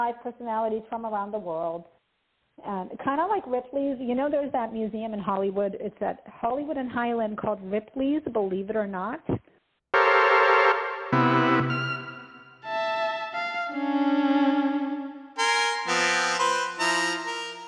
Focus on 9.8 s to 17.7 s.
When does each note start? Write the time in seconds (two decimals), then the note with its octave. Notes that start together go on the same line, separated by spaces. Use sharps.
9.94 G4 A4 A#4 C5 C#5 F5
11.13 C3 B3 E4
11.70 F6
12.65 E5 A5
13.34 F5
13.72 C#4 D4
15.38 A#4 G#5 C6
15.88 F3 B3 C4
16.39 B4 C5
16.79 F3 E4 A#5
17.26 A#4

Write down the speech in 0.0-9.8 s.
life personalities from around the world. And kind of like Ripley's, you know, there's that museum in Hollywood. It's at Hollywood and Highland called Ripley's, believe it or not.